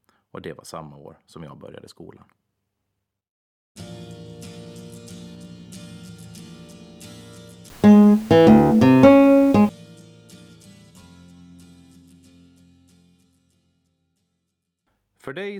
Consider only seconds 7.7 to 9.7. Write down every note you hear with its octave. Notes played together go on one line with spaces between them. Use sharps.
G#3
E3
D2
C3
C#4
G#3